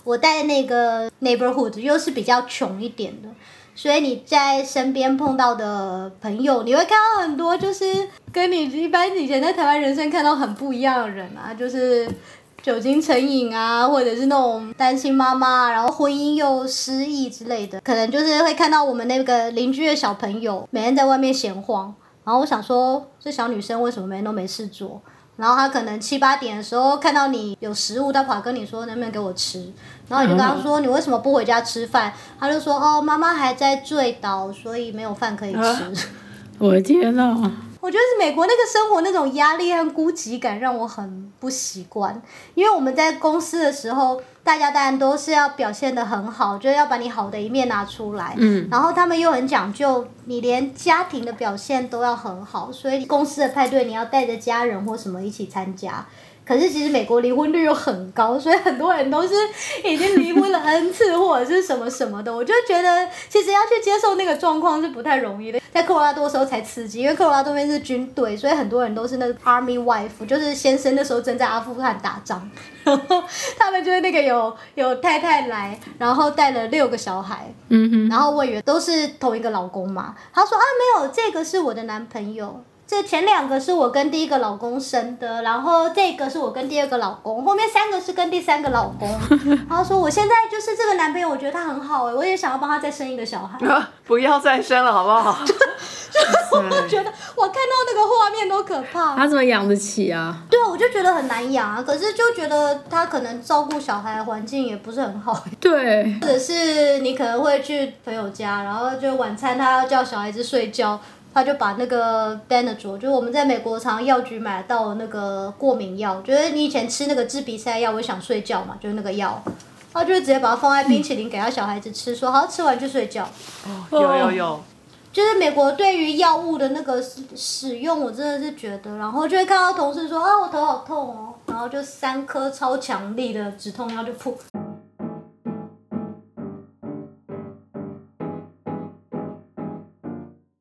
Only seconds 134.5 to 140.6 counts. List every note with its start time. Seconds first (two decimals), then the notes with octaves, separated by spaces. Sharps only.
134.54 G#1 G#2 E3 A3
134.99 G#1 G#2 E3 A3
135.45 G#1 G#2 E3 A3
135.91 G#1 G#2 E3 A3
136.37 A1 G2 D3 G3
136.83 A1 G2 D3 G3
137.29 A1 G2 D3 G3
137.74 A1 G2 D3 G3
138.20 G#1 G2 E3 G#3 B3
138.66 G#1 G2 E3 G#3 B3
139.12 G#1 G2 E3 G#3 B3
139.57 G#1 G2 E3 G#3 B3
140.04 F#2 D3 F3 A#3 D4